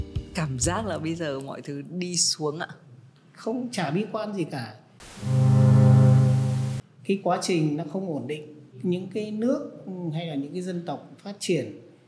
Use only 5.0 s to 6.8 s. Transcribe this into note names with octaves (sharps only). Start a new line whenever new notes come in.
G#2 C3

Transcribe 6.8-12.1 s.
Cái quá trình nó không ổn định. Những cái nước ừ, hay là những cái dân tộc phát triển